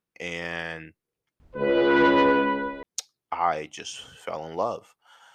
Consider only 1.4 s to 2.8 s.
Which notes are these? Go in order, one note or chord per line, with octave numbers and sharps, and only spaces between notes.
C#2 B4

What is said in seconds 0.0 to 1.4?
and